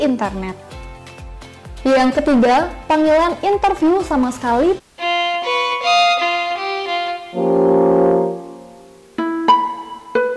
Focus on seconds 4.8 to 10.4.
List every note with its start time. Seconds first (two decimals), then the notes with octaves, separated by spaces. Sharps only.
4.99 F4
5.44 B4 C#6
5.82 F5 D#6
6.19 F4
6.57 G4
6.87 F4
7.36 F3 A#3 C#4 G4
9.18 E4
9.48 B5
10.15 B4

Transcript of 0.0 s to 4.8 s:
internet. Yang ketiga, panggilan interview sama sekali